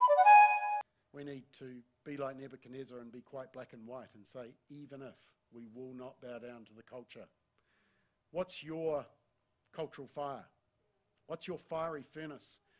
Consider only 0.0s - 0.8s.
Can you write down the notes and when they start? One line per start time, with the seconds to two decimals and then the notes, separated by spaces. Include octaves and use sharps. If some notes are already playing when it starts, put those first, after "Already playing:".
0.01 B5
0.09 D5
0.17 F#5
0.25 G#5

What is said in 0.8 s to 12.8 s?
we need to be like Nebuchadnezzar and be quite black and white and say, even if we will not bow down to the culture. What's your cultural fire? What's your fiery furnace